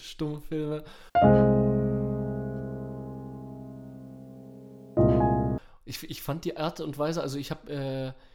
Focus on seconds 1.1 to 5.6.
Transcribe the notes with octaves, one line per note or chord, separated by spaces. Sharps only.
F5
C2 C3 G#3 C4 D#5
C2 A#2 G#3 F4 D#5
G#5